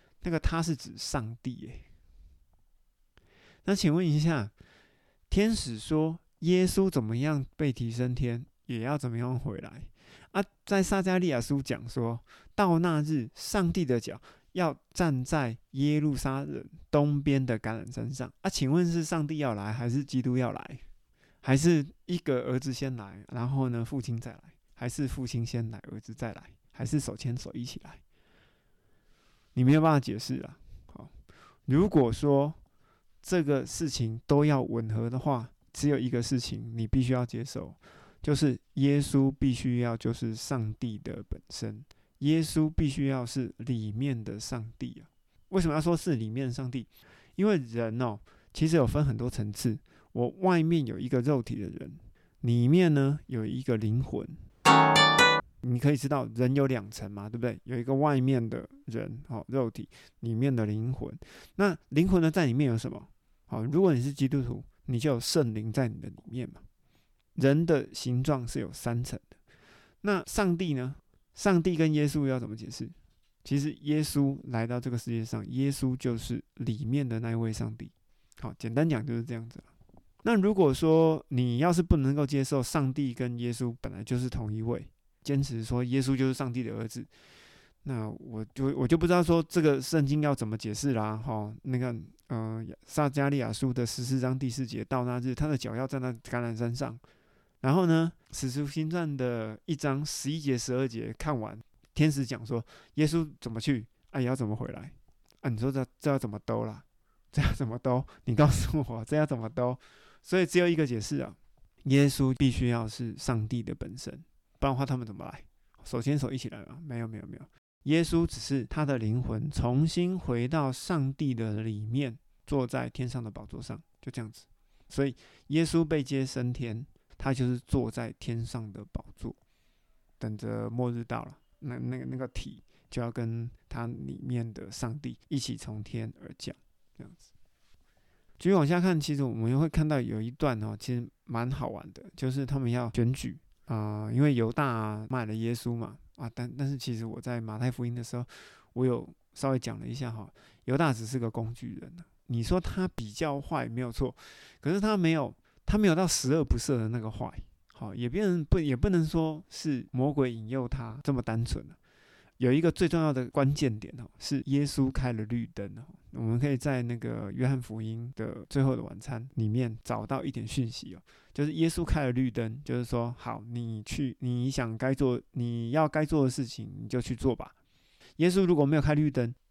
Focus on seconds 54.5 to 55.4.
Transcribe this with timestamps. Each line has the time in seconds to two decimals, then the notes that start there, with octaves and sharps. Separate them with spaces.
54.65 D#3 F#3 A3 C#4 C#5
54.96 D5
55.18 B4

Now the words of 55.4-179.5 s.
你可以知道，人有两层嘛，对不对？有一个外面的人，好，肉体里面的灵魂。那灵魂呢，在里面有什么？好，如果你是基督徒，你就有圣灵在你的里面嘛。人的形状是有三层的。那上帝呢？上帝跟耶稣要怎么解释？其实耶稣来到这个世界上，耶稣就是里面的那一位上帝。好，简单讲就是这样子了。那如果说你要是不能够接受上帝跟耶稣本来就是同一位，坚持说耶稣就是上帝的儿子，那我就我就不知道说这个圣经要怎么解释啦。哈，那个呃撒加利亚书的十四章第四节，到那日他的脚要站在橄榄山上。然后呢，使徒行传的一章十一节十二节看完，天使讲说耶稣怎么去，啊也要怎么回来啊？你说这这要怎么兜啦？这要怎么兜？你告诉我 这要怎么兜？所以只有一个解释啊，耶稣必须要是上帝的本身，不然的话他们怎么来？手牵手一起来吗？没有没有没有，耶稣只是他的灵魂重新回到上帝的里面，坐在天上的宝座上，就这样子。所以耶稣被接升天。他就是坐在天上的宝座，等着末日到了，那那个那个体就要跟他里面的上帝一起从天而降，这样子。继续往下看，其实我们会看到有一段哦，其实蛮好玩的，就是他们要选举啊，因为犹大卖了耶稣嘛啊，但但是其实我在马太福音的时候，我有稍微讲了一下哈，犹大只是个工具人你说他比较坏没有错，可是他没有。他没有到十恶不赦的那个坏，好，也不能不也不能说是魔鬼引诱他这么单纯了。有一个最重要的关键点哦，是耶稣开了绿灯哦。我们可以在那个约翰福音的最后的晚餐里面找到一点讯息哦，就是耶稣开了绿灯，就是说，好，你去，你想该做，你要该做的事情，你就去做吧。耶稣如果没有开绿灯，